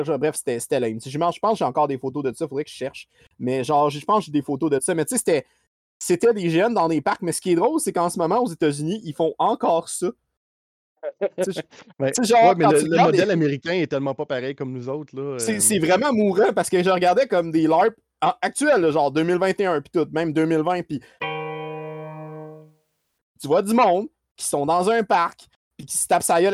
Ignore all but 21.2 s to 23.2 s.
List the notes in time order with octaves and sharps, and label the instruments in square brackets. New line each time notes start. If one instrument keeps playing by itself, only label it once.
[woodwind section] D#3 [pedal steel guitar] B4 C#5 G5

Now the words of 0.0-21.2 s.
genre, bref, c'était lame. Je pense que j'ai encore des photos de ça, faudrait que je cherche. Mais genre, je pense que j'ai des photos de ça. Mais tu sais, c'était. C'était des GN dans des parcs, mais ce qui est drôle, c'est qu'en ce moment, aux États-Unis, ils font encore ça. Sais, genre, ouais, mais quand le, modèle américain est tellement pas pareil comme nous autres. là. C'est euh, c'est vraiment mourant parce que je regardais comme des LARP là, genre 2021 puis tout, même 2020, puis